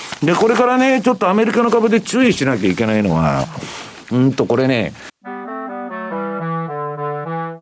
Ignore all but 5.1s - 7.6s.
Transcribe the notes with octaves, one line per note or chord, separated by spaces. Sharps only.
G3 B3
A3 C4
G3 B3
F#3 A3
E3 G3
E3
D3
D3
E3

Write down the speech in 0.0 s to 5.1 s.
で、これからね、ちょっとアメリカの株で注意しなきゃいけないのは、うんと、これね、